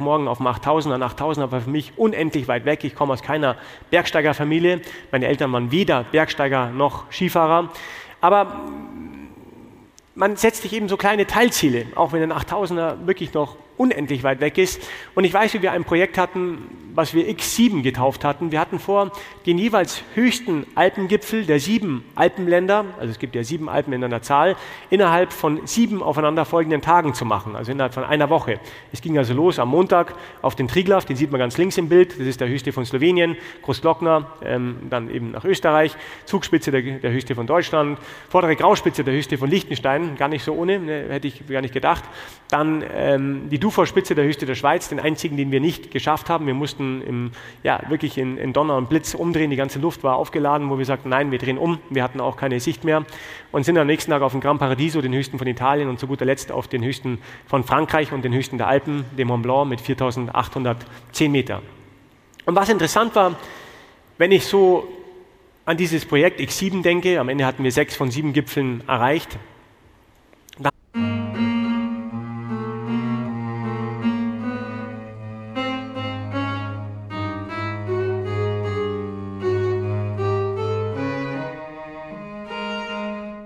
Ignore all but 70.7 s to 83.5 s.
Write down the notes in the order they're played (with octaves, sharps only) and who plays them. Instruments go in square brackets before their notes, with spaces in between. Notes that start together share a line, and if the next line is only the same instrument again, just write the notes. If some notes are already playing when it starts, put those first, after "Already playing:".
[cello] G#2 [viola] A#3
[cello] A2 [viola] A#3
[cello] A#2
[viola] A3
[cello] B2 [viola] A#3
[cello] A#2
[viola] A3
[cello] A2 [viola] A#3
[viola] B3
[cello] A2
[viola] C4
[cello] G#2 [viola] C4
[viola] C#4
[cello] G2 [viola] D#4
[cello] G#2 [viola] E4
[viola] F#4
[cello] G#2 [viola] G#4
[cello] G2 [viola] G#4
[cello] G#2 [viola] F#4
[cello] G#2
[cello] G#2 [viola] G4
[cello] G#2 [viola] A4
[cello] C#3 [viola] B4
[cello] D#3
G#3
[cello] G#3 [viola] A#4
[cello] G#3